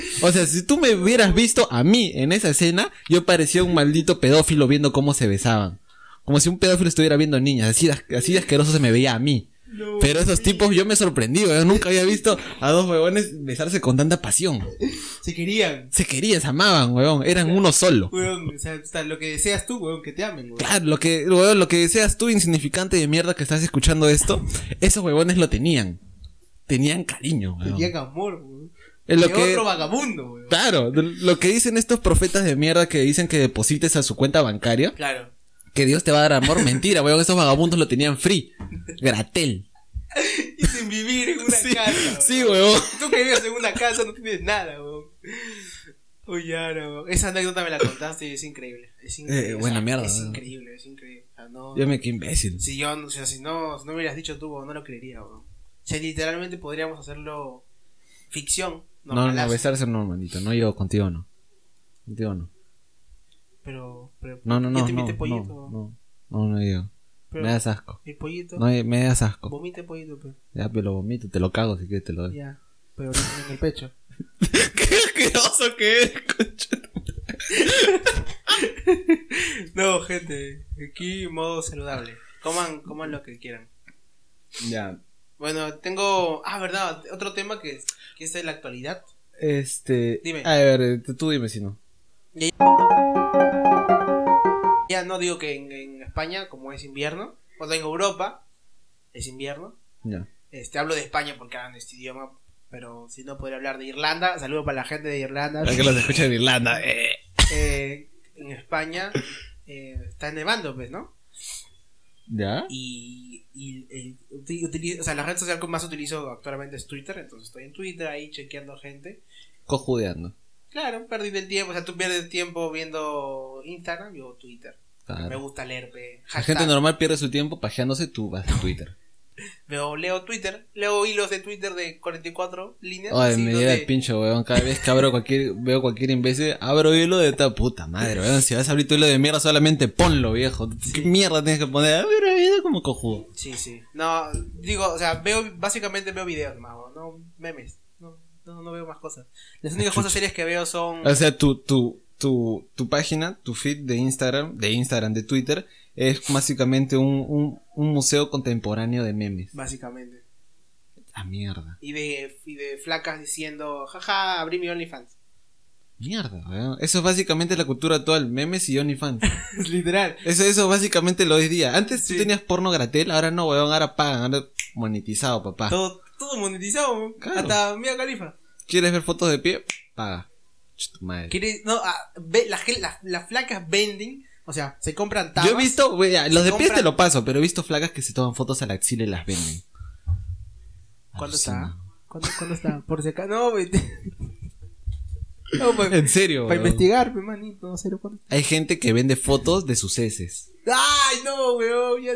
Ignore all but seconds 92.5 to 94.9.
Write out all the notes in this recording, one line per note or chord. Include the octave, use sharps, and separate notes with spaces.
C#4 G#5
A#5
A#4 A#5
G#5
C#4
G4 G#5
C#4
G5
C#4
G#5
G4
G5
G4 F5
G5
C#4
A#4
G4
A#4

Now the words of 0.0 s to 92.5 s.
O sea, si tú me hubieras visto a mí en esa escena, yo parecía un maldito pedófilo viendo cómo se besaban. Como si un pedófilo estuviera viendo niñas. Así así de asqueroso se me veía a mí. Pero esos tipos yo me sorprendí, weón. Nunca había visto a dos huevones besarse con tanta pasión. Se querían. Se querían, se amaban, weón. Eran uno solo. Weón, o sea, lo que deseas tú, weón, que te amen, weón. Claro, lo que, weón, lo que deseas tú, insignificante de mierda que estás escuchando esto, esos huevones lo tenían. Tenían cariño, weón. Tenían amor, weón. Es lo que- otro vagabundo, weón. Claro, lo que dicen estos profetas de mierda que dicen que deposites a su cuenta bancaria, Claro. Que Dios te va a dar amor, mentira, weón, esos vagabundos lo tenían free. Gratel. Y sin vivir en una Sí, casa. sí, weón. Tú que vives en una casa no tienes nada, weón. Oye, ahora, weón. Esa anécdota me la contaste y es increíble. Es increíble. Eh, buena mierda, Es increíble, es increíble. O sea, no, Yo me quedé imbécil. Si yo, o sea, si no, si no me hubieras dicho tú, weón, no lo creería, weón. O sea, literalmente podríamos hacerlo ficción. No, no, normalazo, besarse normalito, no yo, contigo no. Contigo no. Pero, pero No, no, no, te no, viste no, pollito. no, no, no yo. pero Me das asco. el pollito. No, me das asco. Vomite pollito, pero. Ya, pero lo vomito, te lo cago si quieres te lo doy. Ya. Pero en el pecho. Qué asqueroso que es, concha. No, gente. Aquí modo saludable. Coman, coman lo que quieran. Ya. Bueno, tengo. Ah, verdad. Otro tema que, que es de la actualidad. Este. Dime. A ver, tú dime si no. Y